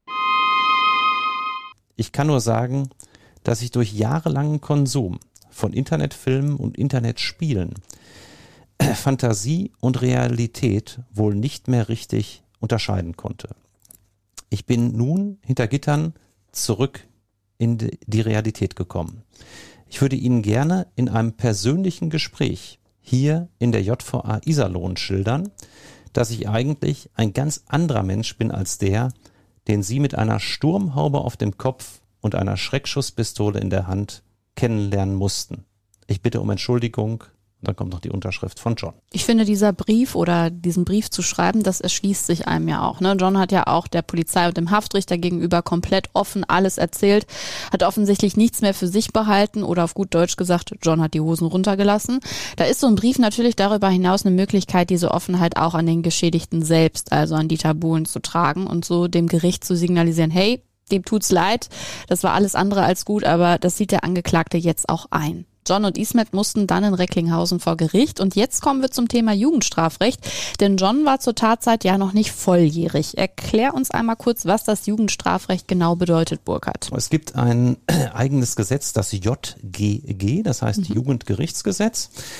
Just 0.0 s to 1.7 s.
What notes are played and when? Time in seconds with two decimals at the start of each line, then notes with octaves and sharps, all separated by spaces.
0.13 C6 D#6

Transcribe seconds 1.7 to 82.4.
Ich kann nur sagen, dass ich durch jahrelangen Konsum von Internetfilmen und Internetspielen Fantasie und Realität wohl nicht mehr richtig unterscheiden konnte. Ich bin nun hinter Gittern zurück in die Realität gekommen. Ich würde Ihnen gerne in einem persönlichen Gespräch hier in der JVA Iserlohn schildern, dass ich eigentlich ein ganz anderer Mensch bin als der, den Sie mit einer Sturmhaube auf dem Kopf und einer Schreckschusspistole in der Hand kennenlernen mussten. Ich bitte um Entschuldigung dann kommt noch die Unterschrift von John. Ich finde, dieser Brief oder diesen Brief zu schreiben, das erschließt sich einem ja auch. Ne? John hat ja auch der Polizei und dem Haftrichter gegenüber komplett offen alles erzählt, hat offensichtlich nichts mehr für sich behalten oder auf gut Deutsch gesagt, John hat die Hosen runtergelassen. Da ist so ein Brief natürlich darüber hinaus eine Möglichkeit, diese Offenheit auch an den Geschädigten selbst, also an Dieter Bohlen zu tragen und so dem Gericht zu signalisieren, hey, dem tut's leid, das war alles andere als gut, aber das sieht der Angeklagte jetzt auch ein. John und Ismet mussten dann in Recklinghausen vor Gericht. Und jetzt kommen wir zum Thema Jugendstrafrecht. Denn John war zur Tatzeit ja noch nicht volljährig. Erklär uns einmal kurz, was das Jugendstrafrecht genau bedeutet, Burkhard. Es gibt ein eigenes Gesetz, das JGG, das heißt mhm. Jugendgerichtsgesetz.